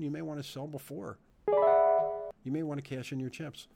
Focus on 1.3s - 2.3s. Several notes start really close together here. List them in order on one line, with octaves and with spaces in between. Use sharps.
G#4 D5 B5 E5 F#5